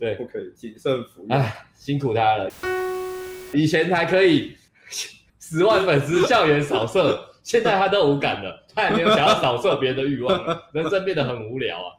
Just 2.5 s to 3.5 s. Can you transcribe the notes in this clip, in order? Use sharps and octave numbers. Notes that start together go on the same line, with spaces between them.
F#4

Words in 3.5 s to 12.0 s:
以前还可以十万粉丝校园扫射，现在他都无感了，他也没有想要扫射别人的欲望了，人生变得很无聊啊。